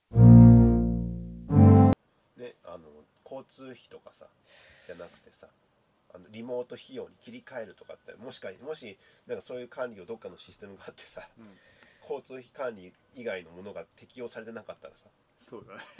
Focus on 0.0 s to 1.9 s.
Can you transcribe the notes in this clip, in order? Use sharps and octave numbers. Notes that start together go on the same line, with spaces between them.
A#1 A#2 F3 A#3
G2 D3 A3 C4